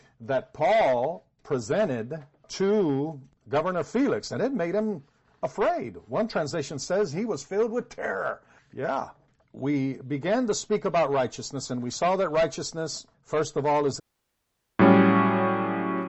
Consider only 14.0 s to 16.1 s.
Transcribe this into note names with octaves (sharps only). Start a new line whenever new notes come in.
A2 F#3 G3 C#4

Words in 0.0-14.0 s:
that Paul presented to Governor Felix, and it made him afraid. One translation says he was filled with terror. Yeah, we began to speak about righteousness and we saw that righteousness, first of all, is